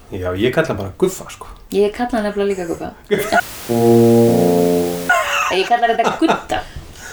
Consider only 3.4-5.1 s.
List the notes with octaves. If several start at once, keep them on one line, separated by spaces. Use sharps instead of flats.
A#2
F2